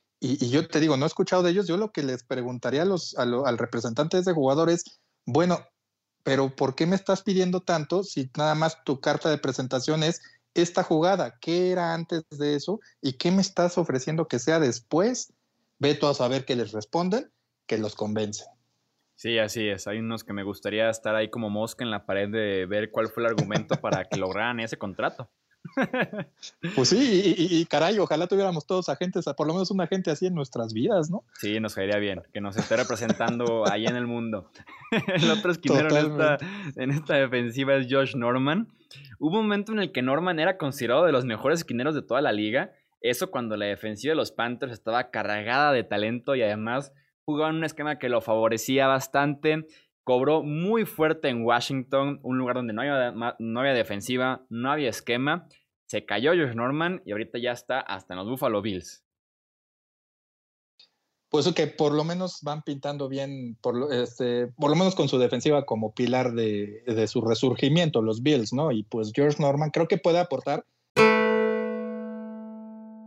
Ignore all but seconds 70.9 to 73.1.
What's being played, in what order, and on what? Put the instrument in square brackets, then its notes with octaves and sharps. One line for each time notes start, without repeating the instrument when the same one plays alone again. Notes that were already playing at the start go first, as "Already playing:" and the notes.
[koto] A3 B4